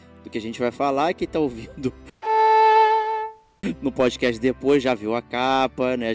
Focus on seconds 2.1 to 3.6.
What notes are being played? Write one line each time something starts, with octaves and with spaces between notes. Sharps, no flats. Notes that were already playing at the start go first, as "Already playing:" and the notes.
A4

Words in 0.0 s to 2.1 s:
do que a gente vai falar. Quem está ouvindo